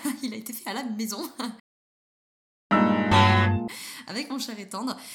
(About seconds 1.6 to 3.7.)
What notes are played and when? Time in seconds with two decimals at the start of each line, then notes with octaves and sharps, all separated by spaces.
2.71 G2 A#2 G#3 D#4 E6
3.11 G2 B2 F#3 C#4 A5 D#6